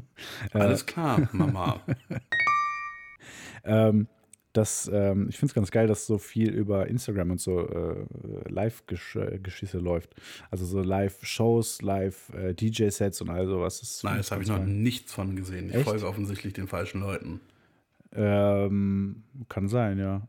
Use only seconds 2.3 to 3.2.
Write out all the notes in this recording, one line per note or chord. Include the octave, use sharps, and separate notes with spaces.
A#6
C#7
D6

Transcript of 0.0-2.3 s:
Alles klar, Mama.